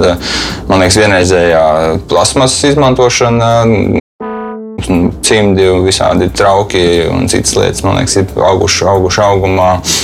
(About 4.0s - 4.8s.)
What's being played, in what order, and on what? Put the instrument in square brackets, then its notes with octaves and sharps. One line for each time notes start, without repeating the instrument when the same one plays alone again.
[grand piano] A3 [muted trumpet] B3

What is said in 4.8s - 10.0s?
cimdi, visādi trauki un citas lietas, man liekas, ir auguši, auguši augumā.